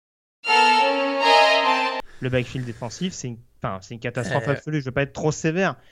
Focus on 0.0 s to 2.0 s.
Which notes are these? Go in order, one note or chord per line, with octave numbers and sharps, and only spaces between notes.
B3 A4 A#4 E6 F6
C#4
A#4 D#5 E5 G#5 A#5 C6
C4 A5